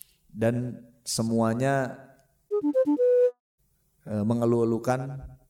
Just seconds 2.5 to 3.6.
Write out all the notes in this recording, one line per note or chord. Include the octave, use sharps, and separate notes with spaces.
G#4
D4
C5
D4
B4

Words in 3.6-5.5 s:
e, mengeluh-elukan